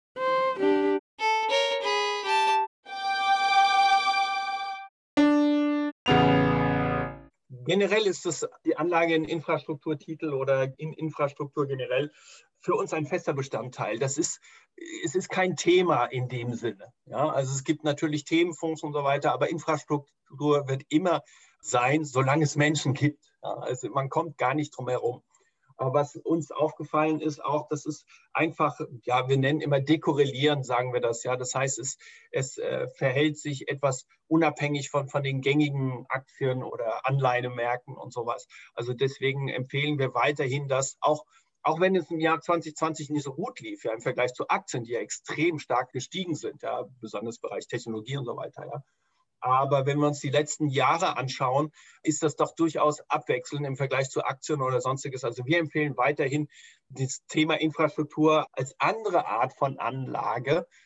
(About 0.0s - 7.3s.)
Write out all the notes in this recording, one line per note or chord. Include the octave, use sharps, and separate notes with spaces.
C5
D4 G4
A4
A#4 C#5
G#4 B5
G4 A5
G5 D6
D4
A1 C#3 B3 F7